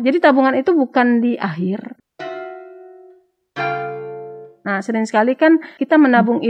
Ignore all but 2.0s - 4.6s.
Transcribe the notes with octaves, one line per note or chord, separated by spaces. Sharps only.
F4 F#4 E5
C#3 G3 F4 A4 F5 G5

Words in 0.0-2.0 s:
Jadi tabungan itu bukan di akhir.